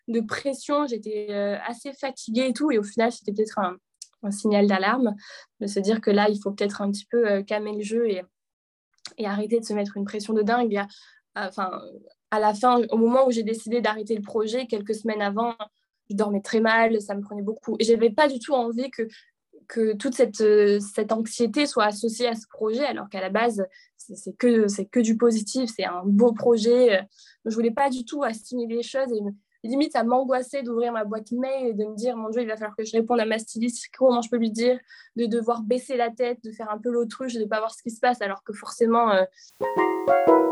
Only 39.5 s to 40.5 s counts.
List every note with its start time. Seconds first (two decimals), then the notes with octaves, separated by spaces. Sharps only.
39.61 G#4 C5 A#5
39.76 E4 F#4 G#4 A#5 C6 D6
40.08 C#5 F5 F#5
40.27 E4 F#4 A#4 B4 E5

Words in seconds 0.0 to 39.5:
pression. J'étais euh, assez fatiguée et tout. Et au final, c'était peut-être un, signal d'alarme de se dire que là, il faut peut-être un petit peu calmer le jeu et, arrêter de se mettre une pression de dingue. enfin, à la fin, au moment où j'ai décidé d'arrêter le projet, quelques semaines avant, je dormais très mal, ça me prenait beaucoup. Et j'avais pas du tout envie que que toute cette, euh, cette anxiété soit associée à ce projet, alors qu'à la base, c'est que, que du positif, c'est un beau projet. Je voulais pas du tout assimiler les choses et limite, ça m'angoissait d'ouvrir ma boîte mail et de me dire, mon Dieu, il va falloir que je réponde à ma styliste, comment je peux lui dire, de devoir baisser la tête, de faire un peu l'autruche, de ne pas voir ce qui se passe, alors que forcément, euh,